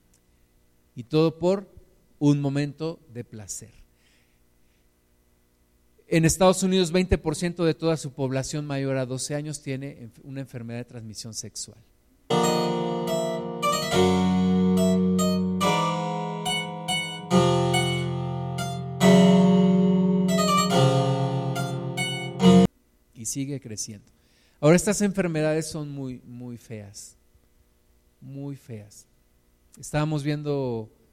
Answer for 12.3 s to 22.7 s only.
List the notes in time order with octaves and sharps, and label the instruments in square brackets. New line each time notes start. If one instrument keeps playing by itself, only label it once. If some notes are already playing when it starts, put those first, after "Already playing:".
Already playing: [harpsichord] D#2 D3 F3
D#5
E5
D5
D#5
E5
F#2 D3 F#3 F5
E5
D#5
G#2 E3 D5
F#5
F#5
F2 C3 F3
F#5
F5
E2 C#3 F#3 E5
E5
D#5
D5
D#5
C#2 C3 F3 F5
F5
F#5
F#2 C#3 F3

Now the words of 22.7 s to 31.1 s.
y sigue creciendo. Ahora, estas enfermedades son muy, muy feas muy feas. Estábamos viendo